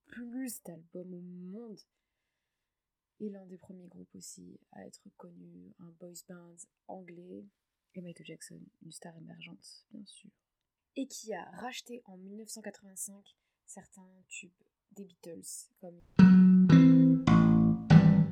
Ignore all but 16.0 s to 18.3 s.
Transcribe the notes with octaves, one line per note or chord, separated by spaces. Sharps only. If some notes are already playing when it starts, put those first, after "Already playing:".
F#3
E3 C4
A1
G#1 E3 G3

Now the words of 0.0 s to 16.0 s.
plus d'albums au monde, et l'un des premiers groupes aussi à être connu, un boys band anglais, et Michael Jackson, une star émergente, bien sûr, et qui a racheté en 1985 certains tubes des Beatles, comme